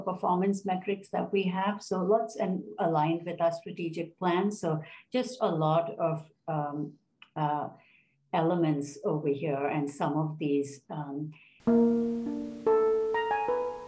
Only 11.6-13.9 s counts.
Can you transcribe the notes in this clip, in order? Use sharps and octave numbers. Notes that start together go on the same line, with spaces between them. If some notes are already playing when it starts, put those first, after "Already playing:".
A#3
D4
A4
A#5
G#5
B4